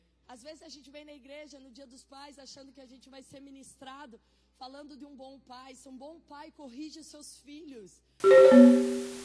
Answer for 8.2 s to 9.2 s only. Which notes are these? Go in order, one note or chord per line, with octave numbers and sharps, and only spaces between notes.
G4
C5
G4
C#5
B3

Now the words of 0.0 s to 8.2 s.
Às vezes a gente vem na igreja no dia dos pais achando que a gente vai ser ministrado, falando de um bom pai. Se um bom pai corrige seus filhos,